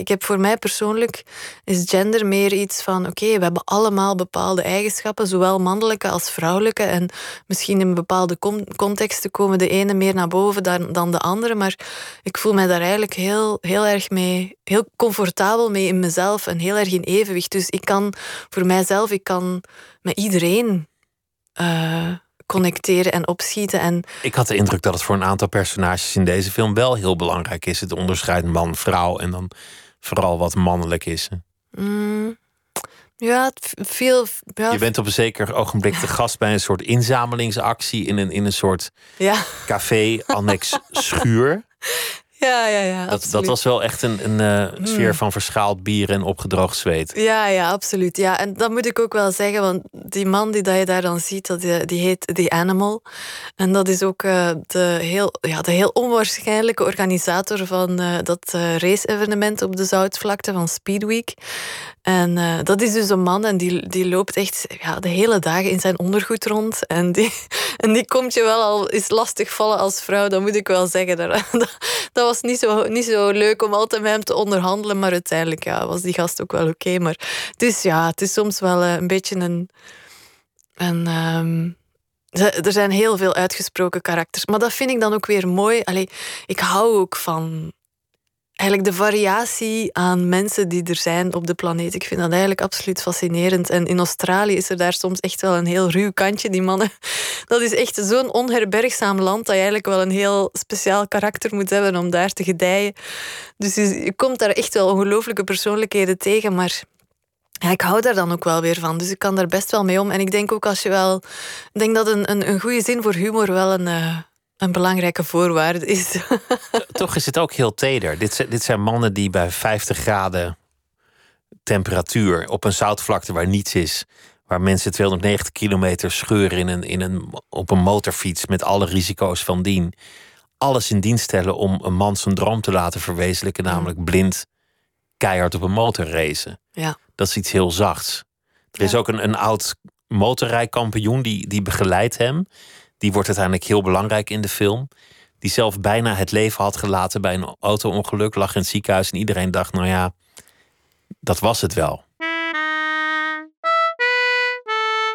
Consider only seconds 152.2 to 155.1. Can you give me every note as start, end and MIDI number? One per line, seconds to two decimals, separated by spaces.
152.21 152.53 64
152.54 153.42 63
153.65 153.88 76
154.00 154.55 71
154.68 155.11 69